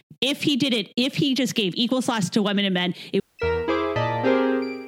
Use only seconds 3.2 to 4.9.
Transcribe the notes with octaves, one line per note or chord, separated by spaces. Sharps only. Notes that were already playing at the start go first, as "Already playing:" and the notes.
E2 A#4 B6 E7
E4 G#4 C5 D6
A#2 D5 D#5 A5 B6
C4 G4 G#4 A#4 C5
D7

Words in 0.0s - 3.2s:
if he did it if he just gave equal slots to women and men it